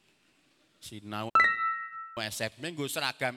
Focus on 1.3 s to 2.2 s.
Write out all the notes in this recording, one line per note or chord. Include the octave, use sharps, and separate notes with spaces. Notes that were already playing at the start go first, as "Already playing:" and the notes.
E6 A#6 B6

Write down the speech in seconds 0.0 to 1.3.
Sinau